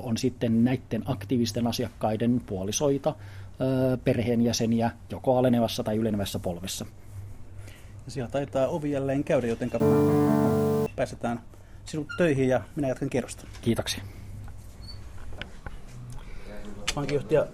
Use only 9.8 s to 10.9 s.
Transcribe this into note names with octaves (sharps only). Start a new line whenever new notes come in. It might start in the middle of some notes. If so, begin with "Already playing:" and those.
Already playing: G2 D3 A3 D5
G2
D3
A3
G2